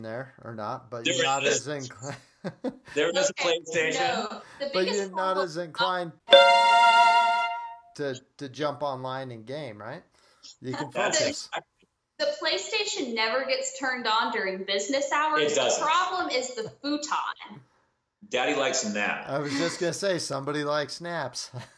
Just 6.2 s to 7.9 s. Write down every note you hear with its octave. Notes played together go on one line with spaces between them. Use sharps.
C#5 F5 A#5